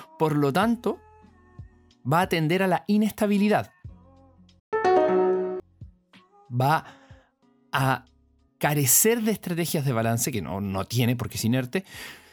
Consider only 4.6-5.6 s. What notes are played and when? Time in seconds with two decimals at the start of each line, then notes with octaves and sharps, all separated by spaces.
4.73 A4
4.84 F#4
4.96 D#4
5.08 F#3